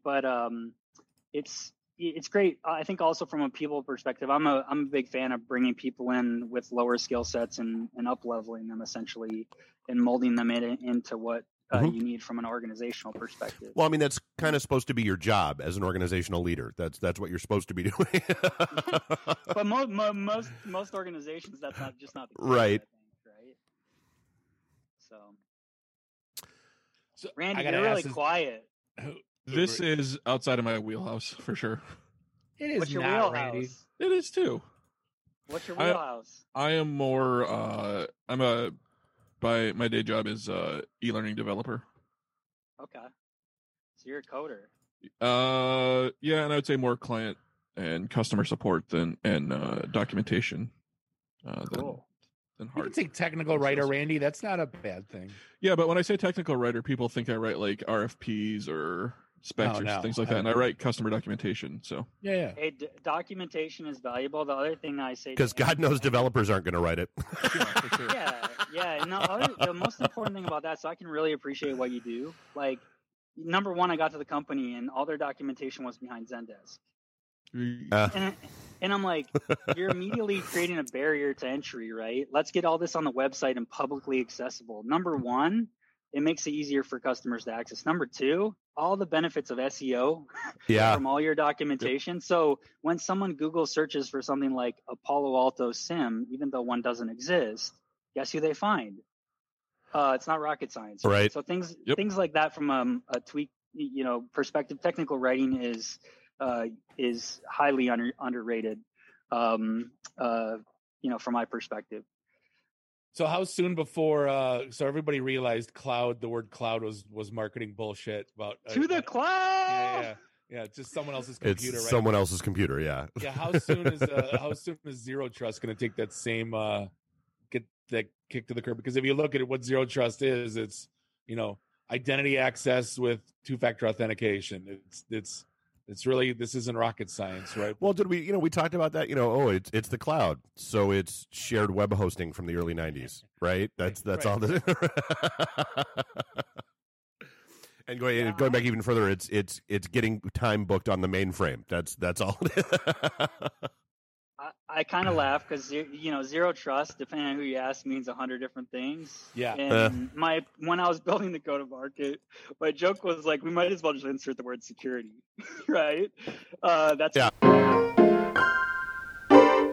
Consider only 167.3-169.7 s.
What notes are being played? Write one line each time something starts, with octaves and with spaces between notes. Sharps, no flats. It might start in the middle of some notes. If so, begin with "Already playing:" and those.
G#2 C3 F#3 G#3
A#4
F3 G#3 A3 F4
C6 F6 G6
D4 G4 A4 A#4 C5 B5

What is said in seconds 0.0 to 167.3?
But um, it's it's great. I think also from a people perspective, I'm a I'm a big fan of bringing people in with lower skill sets and and up leveling them essentially and molding them in, into what uh, mm-hmm. you need from an organizational perspective. Well, I mean that's kind of supposed to be your job as an organizational leader. That's that's what you're supposed to be doing. but mo- mo- most most organizations, that's not just not the case, right. Think, right. So, so Randy, you're really quiet. This is outside of my wheelhouse for sure. It is What's your not, wheelhouse? Randy. It is too. What's your wheelhouse? I, I am more. uh I'm a. By my day job is uh e-learning developer. Okay, so you're a coder. Uh, yeah, and I would say more client and customer support than and uh, documentation. Uh, cool. Than, than hard. You can say technical writer, Randy. That's not a bad thing. Yeah, but when I say technical writer, people think I write like RFPs or specs or things like that. And I write customer documentation. So yeah, yeah. Hey, d- documentation is valuable. The other thing I say because God knows developers aren't going to write it. yeah, sure. yeah, yeah. And the, other, the most important thing about that, so I can really appreciate what you do. Like number one, I got to the company and all their documentation was behind Zendesk. Uh. And, and I'm like, you're immediately creating a barrier to entry, right? Let's get all this on the website and publicly accessible. Number one, it makes it easier for customers to access. Number two, all the benefits of SEO yeah. from all your documentation. So when someone Google searches for something like a Palo Alto SIEM, even though one doesn't exist, guess who they find? Uh, it's not rocket science. Right. So things, yep. things like that from um, a tweak, you know, perspective, technical writing is, uh, is highly under, underrated. Um, uh, you know, from my perspective. So how soon before uh so everybody realized cloud the word cloud was was marketing bullshit about uh, to the uh, cloud. Yeah, yeah. Yeah, just someone else's computer. It's right? someone else's computer, yeah. Yeah, how soon is uh, how soon is zero trust going to take that same uh get that kick to the curb because if you look at it what zero trust is, it's you know, identity access with two-factor authentication. It's it's It's really this isn't rocket science, right? Well, did we? You know, we talked about that. You know, oh, it's it's the cloud, so it's shared web hosting from the early '90s, right? That's that's Right. all. The and going Yeah. going back even further, it's it's it's getting time booked on the mainframe. That's that's all. I, I kind of laugh because you know zero trust, depending on who you ask, means a hundred different things. Yeah. And my when I was building the go to market, my joke was like, we might as well just insert the word security, right? Uh, that's Yeah.